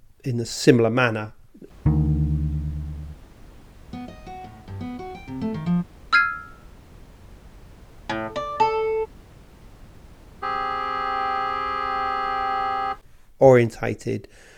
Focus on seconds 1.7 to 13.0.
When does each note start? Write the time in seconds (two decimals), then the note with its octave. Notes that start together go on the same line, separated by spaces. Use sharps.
1.86 D2 D#3
3.93 B3
4.08 D#5
4.26 F#4
4.44 A2
4.68 G2
4.81 B3
4.99 F#4
5.15 G5
5.28 C3
5.41 A3
5.54 D#3
5.66 F3
6.13 E6 F6 G#6 C7 D#7
8.09 A2
8.36 D5
8.60 A4
10.42 C4 G4 G#4